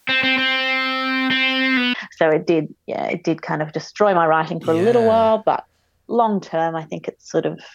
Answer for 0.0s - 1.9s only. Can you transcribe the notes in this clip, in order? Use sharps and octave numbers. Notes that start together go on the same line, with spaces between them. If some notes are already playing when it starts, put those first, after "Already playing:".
C4
C4
C4
C4
B3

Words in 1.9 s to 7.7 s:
So it did, yeah, it did kind of destroy my writing for yeah. a little while, but long term, I think it's sort of,